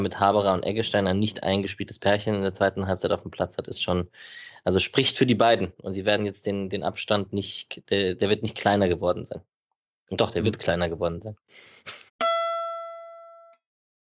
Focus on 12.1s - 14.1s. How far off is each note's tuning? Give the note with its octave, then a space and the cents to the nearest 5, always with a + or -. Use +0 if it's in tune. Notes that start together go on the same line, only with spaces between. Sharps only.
E5 +30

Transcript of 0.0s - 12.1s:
mit Haberer und Eggestein ein nicht eingespieltes Pärchen in der zweiten Halbzeit auf dem Platz hat, ist schon, also spricht für die beiden. Und sie werden jetzt den, den Abstand nicht, der, der wird nicht kleiner geworden sein. Und doch, der wird kleiner geworden sein.